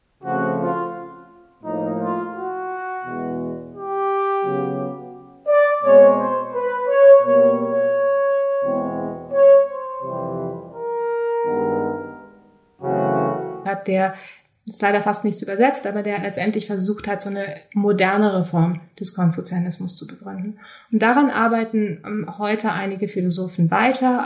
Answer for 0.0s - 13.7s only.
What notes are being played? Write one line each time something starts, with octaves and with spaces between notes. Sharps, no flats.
C#3 F3 A3 C4 F#4
F4
A2 F3 A#3 D#4
F4
F#4
E2 B2 G#3
G4
C#3 F#3 B3
D5
B2 G#3 C4 C#5
C5
B4
C#5
B2 G3 A#3 C#5
C#5
E2 B2 G#3 C4
C#5
C5
F2 C3 E3 G3
A#4
G2 D#3 G#3 B3
F#2 C#3 E3 A3 C4 F#4